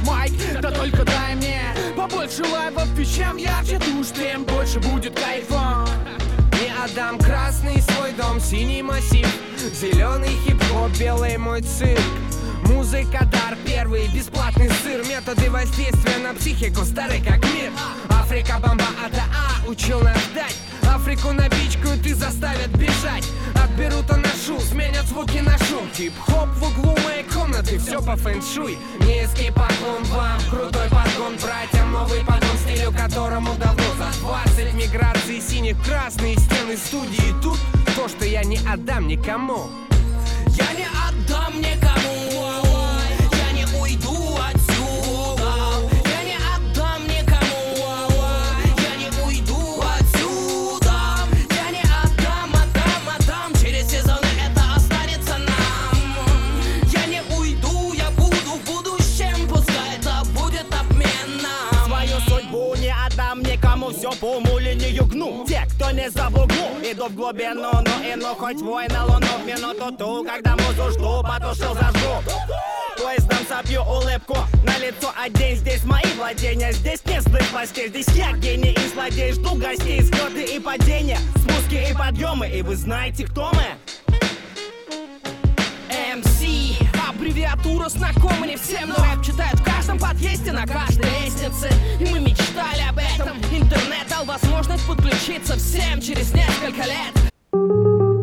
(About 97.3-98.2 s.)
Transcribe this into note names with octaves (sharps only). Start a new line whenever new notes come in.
F#3 G4
A2 G#4
G#4
A2
G4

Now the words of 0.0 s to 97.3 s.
майк Да только дай мне побольше лайвов И чем ярче душ, тем больше будет кайфа отдам красный свой дом, синий массив Зеленый хип-хоп, белый мой цирк. Музыка дар первый, бесплатный сыр. Методы воздействия на психику старый как мир. Африка бомба АТА учил нас ждать. Африку набичкают и заставят бежать. Отберут аношу, сменят звуки на шум. Хип-хоп в углу моей комнаты, все по фэншуй. Низкий поклон вам, крутой подгон братьям Новый подгон стилю, которому давно за 20 Миграции синих красные стены студии Тут. То, что я не отдам никому. Я не отдам никому, не за в углу Иду в глубину, ну и ну хоть вой на луну В минуту ту, когда музу жду Потушил, зажгу Поездом собью улыбку на лицо одень Здесь мои владения, здесь не злых властей Здесь я гений и злодей. Жду гостей, взлеты и падения Спуски и подъемы. И вы знаете, кто мы? MC Аббревиатура знакома не всем, но рэп читают в каждом подъезде, на каждой лестнице. И мы мечтали об этом. Интернет дал возможность подключиться всем через несколько лет.